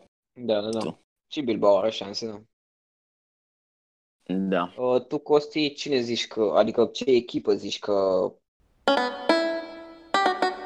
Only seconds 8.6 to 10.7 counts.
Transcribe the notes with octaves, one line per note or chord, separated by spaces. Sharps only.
C#4
B3
E4
G4
F#4
F#4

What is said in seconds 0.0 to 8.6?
Da, da, da. Tu. Și Bilbao are șanse, da. da. Uh, tu, Costi, cine zici că, adică ce echipă zici că